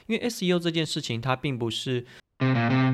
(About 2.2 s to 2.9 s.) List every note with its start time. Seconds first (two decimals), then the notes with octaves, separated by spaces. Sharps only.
2.41 C3
2.55 A#2
2.70 C3